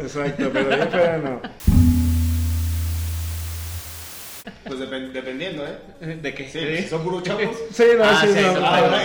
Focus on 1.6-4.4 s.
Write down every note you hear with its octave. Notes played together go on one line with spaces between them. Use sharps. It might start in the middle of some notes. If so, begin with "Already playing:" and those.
E2 C#4